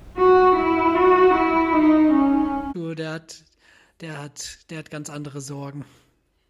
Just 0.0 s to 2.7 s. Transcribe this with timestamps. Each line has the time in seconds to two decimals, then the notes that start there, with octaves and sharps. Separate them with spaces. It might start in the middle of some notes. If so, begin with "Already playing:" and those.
0.17 F#4
0.57 E4
0.95 F#4
1.35 E4
1.73 D#4
2.13 C#4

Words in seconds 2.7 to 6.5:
du, der hat, der hat, der hat ganz andere Sorgen.